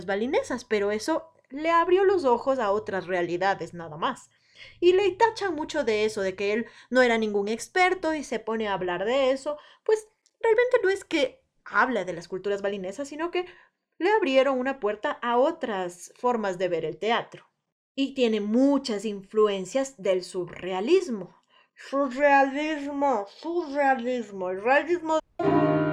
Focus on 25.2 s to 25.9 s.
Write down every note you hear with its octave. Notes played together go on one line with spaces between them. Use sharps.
F4
G2 D#3 D#4 G4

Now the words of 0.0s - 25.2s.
balinesas, pero eso le abrió los ojos a otras realidades nada más. Y le tachan mucho de eso, de que él no era ningún experto y se pone a hablar de eso. Pues realmente no es que habla de las culturas balinesas, sino que le abrieron una puerta a otras formas de ver el teatro. Y tiene muchas influencias del surrealismo. Surrealismo, surrealismo. ¿El realismo